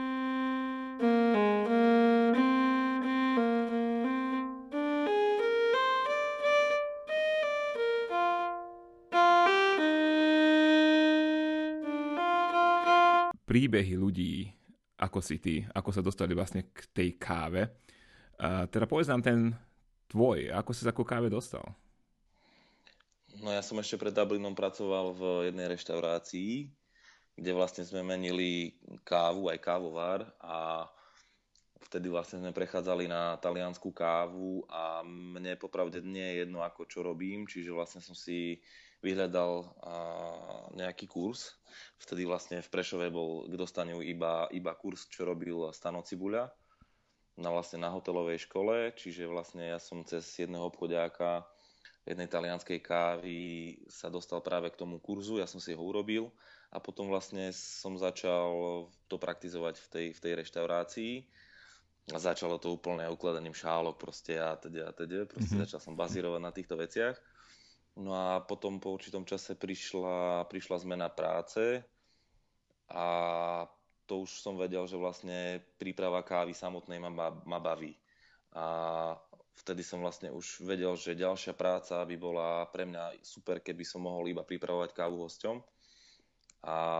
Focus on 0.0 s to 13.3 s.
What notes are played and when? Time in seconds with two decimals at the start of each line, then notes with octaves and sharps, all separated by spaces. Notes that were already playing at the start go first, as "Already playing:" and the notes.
Already playing: C4
1.00 A#3
1.34 G#3
1.67 A#3
2.35 C4
3.03 C4
3.37 A#3
3.70 A#3
4.04 C4
4.73 D4
5.06 G#4
5.40 A#4
5.73 C5
6.07 D5
6.42 D5
7.09 D#5
7.43 D5
7.77 A#4
8.11 F4
9.13 F4
9.46 G4
9.80 D#4
11.84 D4
12.17 F4
12.51 F4
12.85 F4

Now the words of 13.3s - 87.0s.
príbehy ľudí, ako si ty, ako sa dostali vlastne k tej káve. Uh, teda povedz nám ten tvoj, ako si sa ku káve dostal? No ja som ešte pred Dublinom pracoval v jednej reštaurácii, kde vlastne sme menili kávu, aj kávovár a vtedy vlastne sme prechádzali na taliansku kávu a mne popravde nie je jedno ako čo robím, čiže vlastne som si vyhľadal nejaký kurz. Vtedy vlastne v Prešove bol k dostaniu iba, iba kurz, čo robil Stano Cibuľa na, vlastne na hotelovej škole, čiže vlastne ja som cez jedného obchodiáka jednej talianskej kávy sa dostal práve k tomu kurzu, ja som si ho urobil a potom vlastne som začal to praktizovať v tej, v tej reštaurácii a začalo to úplne ukladaním šálok proste a teda a teda, proste mm-hmm. začal som bazírovať na týchto veciach. No a potom po určitom čase prišla, prišla zmena práce a to už som vedel, že vlastne príprava kávy samotnej ma, ma baví. A vtedy som vlastne už vedel, že ďalšia práca by bola pre mňa super, keby som mohol iba pripravovať kávu hosťom. A